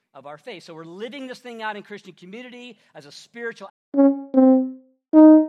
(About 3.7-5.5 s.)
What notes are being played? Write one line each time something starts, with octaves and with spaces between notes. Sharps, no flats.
C#4
C4
D#4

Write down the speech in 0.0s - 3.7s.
of our faith. So we're living this thing out in Christian community as a spiritual